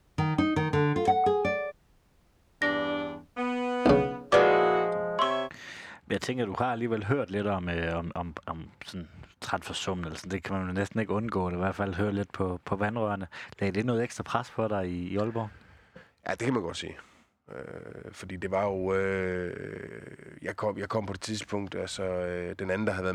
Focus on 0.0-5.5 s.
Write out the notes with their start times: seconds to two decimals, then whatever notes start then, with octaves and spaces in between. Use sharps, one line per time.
0.18 D#3
0.38 D#4
0.56 D#3
0.73 D3
0.96 F4
1.08 F#5
1.26 G#4
1.45 D5
2.62 E2 G2 D4 A#6
3.37 B3
3.86 B1 C#3
4.32 A#2 F3 G#3 E4 F#4 B4 D5 D6
5.19 C3 C#5 E5 C6 C#6